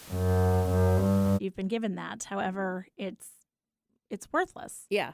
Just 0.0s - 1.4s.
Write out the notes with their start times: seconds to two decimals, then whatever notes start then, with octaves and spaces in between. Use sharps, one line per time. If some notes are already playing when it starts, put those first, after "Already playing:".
0.11 F#2
0.69 F#2
0.97 G2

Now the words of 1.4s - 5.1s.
you've been given that. However, it's it's worthless. Yeah.